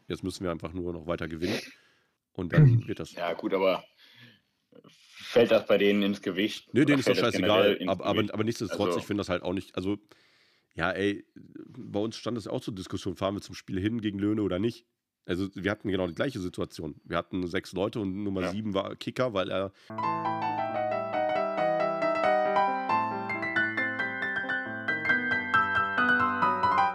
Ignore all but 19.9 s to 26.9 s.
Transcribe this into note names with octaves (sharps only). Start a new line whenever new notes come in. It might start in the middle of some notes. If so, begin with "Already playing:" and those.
Already playing: A2
B5
E3 A5 C6
A2 G5 B5
F#5 A5
D#4
E5 G5
A2
D#5 F#5
G3 E5
D#4 D#5 F#5
F#5
G3 E5
E3 D#5 F#5
G3 E5
D#4 E5
E5
G3 D#5 F#5
G3
G5 B5
C4
A2 A5 C6
G3
E4 C7
B6
A2 F#6 A6
C4 A6 C7
G3 G6 B6
G3 A6
G6
C4
F#6 A6
A2
D#3 G6 B6
C7
B3 G6 B6
G2 G6 B6
G2 E6 G6
G2 E6 G6
B3 D#6 F#6
F#6
G2 C6 E6
F#3 B5 D#6
G2 B5
C6
G5 B5